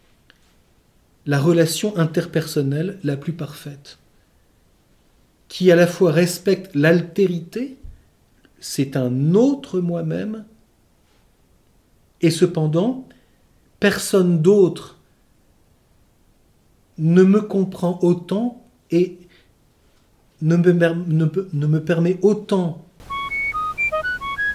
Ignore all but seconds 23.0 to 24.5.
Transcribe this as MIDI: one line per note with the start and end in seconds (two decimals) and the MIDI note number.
23.10 23.28 85
23.30 23.53 97
23.54 23.71 87
23.78 23.88 98
23.92 24.01 75
24.03 24.16 90
24.20 24.37 85
24.38 24.50 92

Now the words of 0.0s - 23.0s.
La relation interpersonnelle la plus parfaite qui à la fois respecte l'altérité, c'est un autre moi-même, et cependant, personne d'autre ne me comprend autant et ne me, permet autant